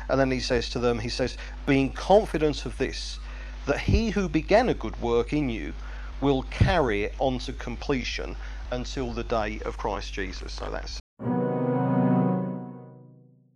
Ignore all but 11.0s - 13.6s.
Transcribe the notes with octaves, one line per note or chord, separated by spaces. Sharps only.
C3 D#3 F#3 B3